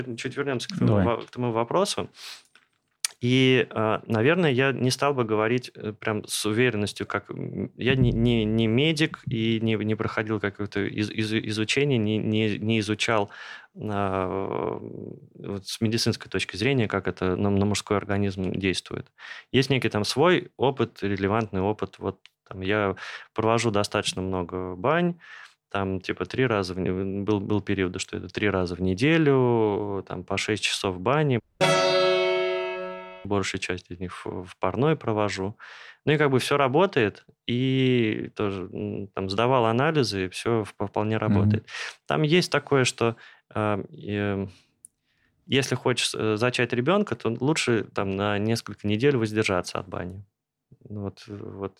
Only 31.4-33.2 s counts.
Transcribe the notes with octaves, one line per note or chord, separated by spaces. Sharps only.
F#3 E5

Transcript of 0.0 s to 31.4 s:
чуть вернемся к тому, к тому вопросу. И, а, наверное, я не стал бы говорить э, прям с уверенностью, как я не, не, не медик и не, не проходил какое-то из, из, изучение, не, не, не изучал а, вот с медицинской точки зрения, как это на, на мужской организм действует. Есть некий там свой опыт, релевантный опыт. Вот там я провожу достаточно много бань, там типа три раза, в, был, был период, что это три раза в неделю, там по 6 часов в бане,